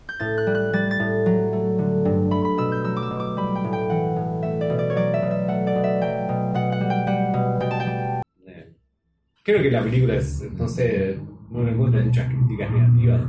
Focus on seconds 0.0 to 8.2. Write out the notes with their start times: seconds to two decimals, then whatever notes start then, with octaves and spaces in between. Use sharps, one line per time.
0.09 G6
0.19 A2 A6
0.38 F#6
0.47 G3
0.55 F#6
0.73 G3 A6
0.91 A6
1.00 A2
1.26 F#3
1.53 A3
1.79 D3
2.05 G2
2.31 A3 B5
2.45 B5
2.58 B2 E6
2.72 G6
2.84 F#3 E6
2.96 D6
3.02 E6
3.11 B2
3.20 D6
3.37 G3 B5
3.55 G5
3.64 A2
3.73 G5
3.90 E3 F#5
4.16 A2
4.43 A3 E5
4.61 D5
4.70 B2
4.79 D5
4.90 C#5
4.96 F#3 D5
5.14 E5
5.22 B2
5.31 E5
5.48 A3 F#5
5.67 D5
5.76 B2
5.84 E5
6.02 F#3 G5
6.29 B2
6.54 B2 F#5
6.72 F#5
6.81 G3
6.90 G5
7.07 G3 F#5
7.34 B2
7.60 B2 G5
7.71 A5
7.80 G5
7.86 G3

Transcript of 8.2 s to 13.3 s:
Eh, creo que la película es, no sé, no le encuentro muchas críticas negativas.